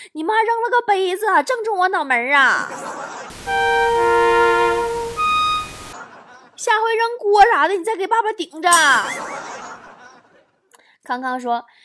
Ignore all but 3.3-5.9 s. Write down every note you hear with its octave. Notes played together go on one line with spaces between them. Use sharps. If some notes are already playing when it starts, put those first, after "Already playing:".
A#4 G5
F4
D#6